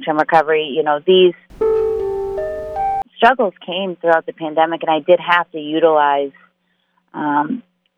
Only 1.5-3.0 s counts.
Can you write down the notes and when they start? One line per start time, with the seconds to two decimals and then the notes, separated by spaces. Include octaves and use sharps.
1.61 G4 A4
2.00 G4
2.38 D#5
2.76 G5